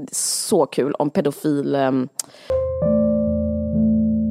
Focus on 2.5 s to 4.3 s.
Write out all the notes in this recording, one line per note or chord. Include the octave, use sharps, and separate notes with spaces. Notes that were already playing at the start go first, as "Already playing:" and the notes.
Already playing: E2 C5
E3 A3 D5
E2
E3 A3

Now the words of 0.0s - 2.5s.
så kul om pedofil, ehm,